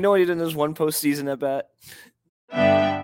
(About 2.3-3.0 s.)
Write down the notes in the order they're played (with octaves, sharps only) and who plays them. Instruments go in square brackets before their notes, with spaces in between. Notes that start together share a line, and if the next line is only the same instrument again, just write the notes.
[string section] G2 D3 G3 B3 D4 E5 G5